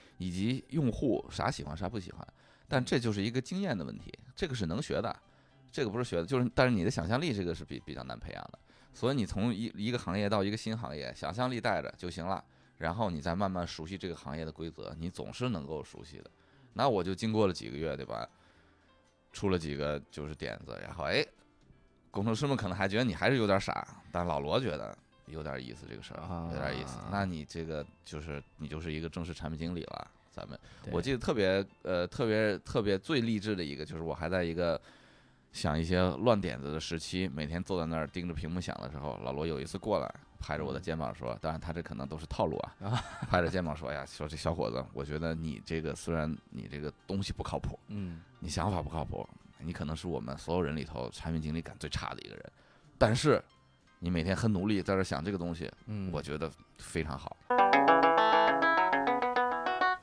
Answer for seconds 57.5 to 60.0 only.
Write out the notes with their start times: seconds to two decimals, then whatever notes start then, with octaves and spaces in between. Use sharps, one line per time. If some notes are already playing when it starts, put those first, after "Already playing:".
Already playing: B3
57.58 G3
57.73 C#3
57.88 E3
58.03 E3
58.18 A3
58.33 E3
58.47 C#3
58.62 E4
58.77 F#3
58.93 C#3
59.07 B3
59.22 B3
59.36 B3
59.51 E3
59.66 F#4
59.81 F#4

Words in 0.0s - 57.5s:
以及用户啥喜欢，啥不喜欢，但这就是一个经验的问题，这个是能学的，这个不是学的，就是但是你的想象力这个是比比较难培养的，所以你从一一个行业到一个新行业，想象力带着就行了。然后你再慢慢熟悉这个行业的规则，你总是能够熟悉的。那我就经过了几个月，对吧？出了几个就是点子，然后哎，工程师们可能还觉得你还是有点傻，但老罗觉得有点意思，这个事儿啊有点意思。那你这个就是你就是一个正式产品经理了。咱们我记得特别呃特别特别最励志的一个，就是我还在一个想一些乱点子的时期，每天坐在那儿盯着屏幕想的时候，老罗有一次过来拍着我的肩膀说，当然他这可能都是套路啊，啊拍着肩膀说：“哎呀，说这小伙子，我觉得你这个虽然你这个东西不靠谱，嗯你想法不靠谱，你可能是我们所有人里头产品经理感最差的一个人，但是你每天很努力在这想这个东西，嗯，我觉得非常好。